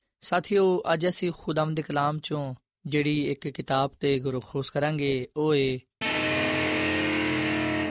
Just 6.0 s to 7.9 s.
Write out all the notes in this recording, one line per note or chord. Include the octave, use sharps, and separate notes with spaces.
A3 D#4